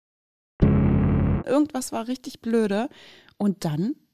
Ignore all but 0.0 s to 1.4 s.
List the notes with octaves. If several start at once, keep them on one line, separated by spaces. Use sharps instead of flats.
G1 F2 C#3 G#3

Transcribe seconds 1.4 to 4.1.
Irgendwas war richtig blöde. Und dann,